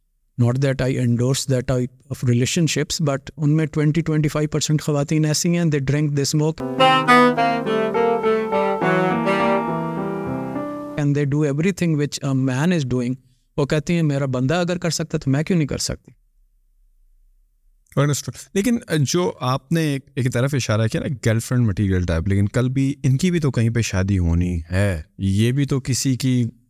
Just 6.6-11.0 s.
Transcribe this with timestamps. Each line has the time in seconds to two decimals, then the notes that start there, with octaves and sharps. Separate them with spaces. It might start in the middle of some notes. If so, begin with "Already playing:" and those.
Already playing: C3 B3
6.78 D#3 C4
7.07 B3 E4
7.37 A#3 C4
7.65 G3 A3
7.94 A#3 A4
8.23 A3 A4
8.52 G3 A4
8.81 E3 F#3
9.11 A#3
9.25 G3
9.40 A#3
9.68 E3
9.97 G3
10.26 C3
10.55 D4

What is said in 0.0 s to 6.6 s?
not that I endorse that of relationships but in میں ٹوینٹی ٹوینٹی فائیو پرسینٹ خواتین ایسی ہیں they drink they smoke